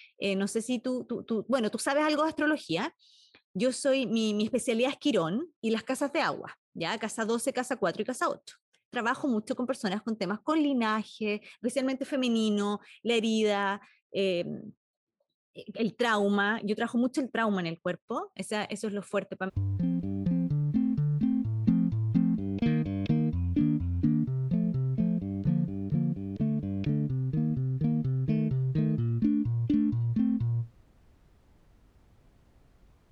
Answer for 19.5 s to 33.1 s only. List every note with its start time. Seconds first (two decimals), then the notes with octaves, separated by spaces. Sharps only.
19.56 G2
19.79 F3 C4
20.03 G2
20.26 F3 C4
20.50 D3
20.74 A3 C4
20.97 D3
21.21 A3 C4
21.44 A2
21.67 F3 A3 C4
21.92 A2
22.14 F3 A3 C4
22.38 G2
22.62 D#3 A#3
22.86 G2
23.09 D#3 A#3
23.33 F2
23.56 D#3 A#3 D4
23.80 F2
24.03 D#3 A#3 D4
24.27 C3
24.51 F3 A3
24.74 C3
24.98 F3 A3
25.21 G2
25.45 D3 F3 A#3
25.68 G2
25.92 D3 F3 A#3
26.16 G2
26.40 D3 A3
26.63 G2
26.86 D3 A3
27.10 C3
27.33 D#3 A#3
27.56 C3
27.81 D#3 A#3
28.04 C3
28.28 D#3 A3
28.51 C3
28.75 D#3 A3
28.98 A#2
29.22 A3 D4
29.45 A#2
29.70 A3 D4
29.92 A#2
30.16 A3 C4
30.40 A#2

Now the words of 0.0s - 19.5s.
eh, no sé si tú, tú, tú, bueno, tú sabes algo de astrología. Yo soy, mi, mi especialidad es Quirón y las casas de agua, ¿ya? Casa 12, casa 4 y casa 8 trabajo mucho con personas con temas con linaje, especialmente femenino, la herida, eh, el trauma, yo trabajo mucho el trauma en el cuerpo, eso es lo fuerte para